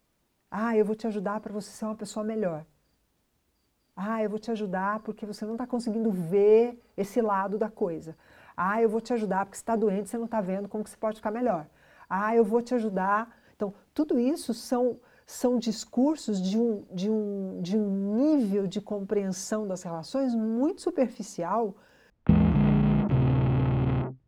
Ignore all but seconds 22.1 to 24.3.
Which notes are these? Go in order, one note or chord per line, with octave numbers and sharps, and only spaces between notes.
G#1 D#2 E3 G#3
A#1 D3 G#3
D1 C3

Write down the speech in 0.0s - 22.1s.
Ah, eu vou te ajudar para você ser uma pessoa melhor. Ah, eu vou te ajudar porque você não está conseguindo ver esse lado da coisa. Ah, eu vou te ajudar porque você está doente, você não está vendo como que você pode ficar melhor. Ah, eu vou te ajudar. Então, tudo isso são, são discursos de um, de, um, de um nível de compreensão das relações muito superficial